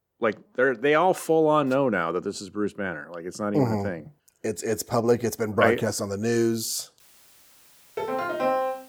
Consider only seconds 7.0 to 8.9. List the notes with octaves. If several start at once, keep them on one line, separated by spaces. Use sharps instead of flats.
A4
C4
F4
D#4
C4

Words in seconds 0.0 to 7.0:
like they're they all full on know now that this is Bruce Banner. Like it's not even Mhm. a thing. It's it's public. It's been broadcast on the news.